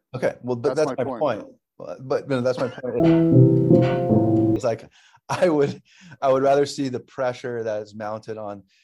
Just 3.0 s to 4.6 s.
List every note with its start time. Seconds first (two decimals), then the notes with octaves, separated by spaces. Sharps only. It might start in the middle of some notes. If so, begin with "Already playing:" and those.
Already playing: E3 E5
3.31 C3
3.70 F3
4.09 A2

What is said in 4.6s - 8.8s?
Is like I would I would rather see the pressure that is mounted on